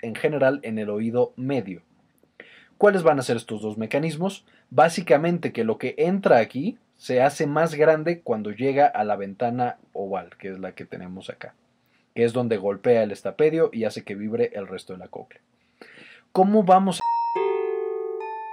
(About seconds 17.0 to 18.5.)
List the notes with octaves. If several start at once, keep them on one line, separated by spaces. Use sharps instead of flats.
A#5
F#4 G4 A4
A5